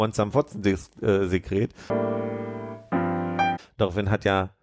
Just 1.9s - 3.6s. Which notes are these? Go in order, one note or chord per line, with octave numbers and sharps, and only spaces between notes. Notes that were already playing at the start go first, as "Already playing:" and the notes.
Already playing: A2 G3 A#3 D4
G2 F3 C4
G5